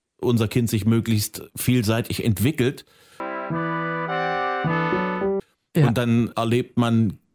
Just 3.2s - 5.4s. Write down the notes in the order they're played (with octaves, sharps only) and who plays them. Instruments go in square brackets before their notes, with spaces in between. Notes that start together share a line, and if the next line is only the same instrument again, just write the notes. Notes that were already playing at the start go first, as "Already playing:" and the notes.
Already playing: [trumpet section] G3 C4 E4
[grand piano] E3 [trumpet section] B3 E4 B4 D5
[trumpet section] C4 G4 D5 F#5
[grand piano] E3 [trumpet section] B3 D4 A4
[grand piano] F#3
G3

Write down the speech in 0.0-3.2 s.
unser Kind sich möglichst vielseitig entwickelt.